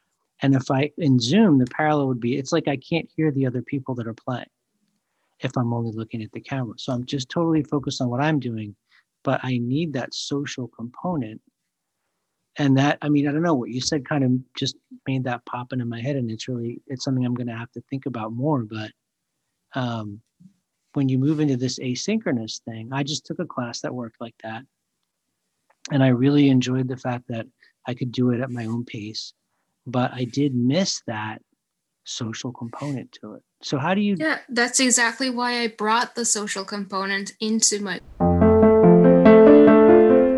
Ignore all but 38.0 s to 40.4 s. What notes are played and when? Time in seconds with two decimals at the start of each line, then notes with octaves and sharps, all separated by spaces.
38.20 F2
38.41 A3
38.63 A3
38.83 F3
39.04 C4
39.25 A3
39.47 D4
39.67 A3
39.89 F4
40.09 C4